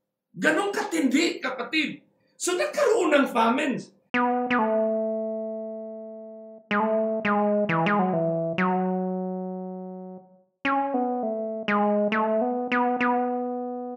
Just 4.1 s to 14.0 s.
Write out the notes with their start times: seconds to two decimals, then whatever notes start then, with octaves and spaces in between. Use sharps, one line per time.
4.14 B3
4.50 B3
4.59 A3
6.71 G#3
6.80 A3
7.25 G#3
7.69 E3
7.86 G#3
7.99 F#3
8.13 E3
8.58 F#3
10.65 C#4
10.94 B3
11.23 A3
11.68 G#3
12.12 A3
12.41 B3
12.72 B3
13.00 B3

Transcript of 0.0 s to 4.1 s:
Ganon katindi, kapatid. So nagkaroon ng famines.